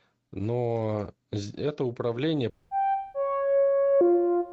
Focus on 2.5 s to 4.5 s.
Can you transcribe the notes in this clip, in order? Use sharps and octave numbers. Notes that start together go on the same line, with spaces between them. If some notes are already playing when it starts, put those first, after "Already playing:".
G5
C#5
F4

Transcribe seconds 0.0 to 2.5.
но это управление